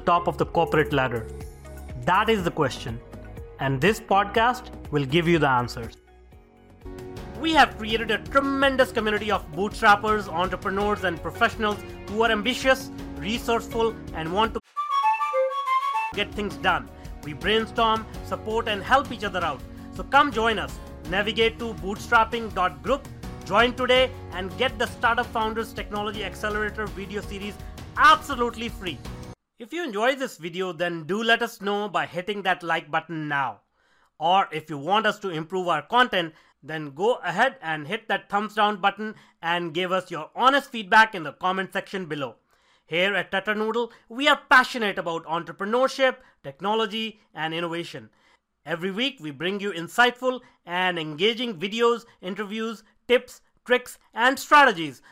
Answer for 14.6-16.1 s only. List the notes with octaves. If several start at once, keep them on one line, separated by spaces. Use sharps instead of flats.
D6
C#6
A5
D6
C5
C#6
C6
C#6
A5